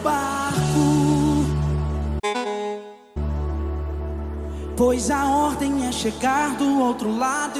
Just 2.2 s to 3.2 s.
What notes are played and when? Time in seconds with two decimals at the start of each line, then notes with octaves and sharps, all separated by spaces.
2.24 G#3
2.34 B3
2.45 G#3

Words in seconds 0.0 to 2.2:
barco,